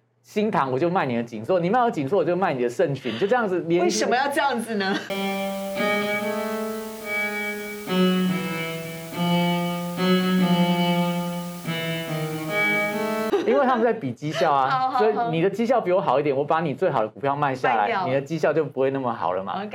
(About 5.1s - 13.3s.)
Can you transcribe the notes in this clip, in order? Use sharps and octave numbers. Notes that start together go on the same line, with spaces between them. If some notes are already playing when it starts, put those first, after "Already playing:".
Already playing: G3
G#3
A3
G#3
F#3
E3
F3
F#3
F3
E3
D#3
G#3
A3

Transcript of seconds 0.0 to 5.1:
新塘我就卖你的锦硕，你卖我锦硕我就卖你的盛群，就这样子。为什么要这样子呢？